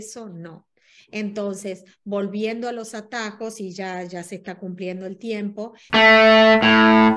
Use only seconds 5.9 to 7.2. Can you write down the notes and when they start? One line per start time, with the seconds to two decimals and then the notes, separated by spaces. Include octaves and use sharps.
5.94 A3
6.62 A2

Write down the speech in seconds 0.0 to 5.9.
eso, no. Entonces, volviendo a los atajos y ya, ya se está cumpliendo el tiempo,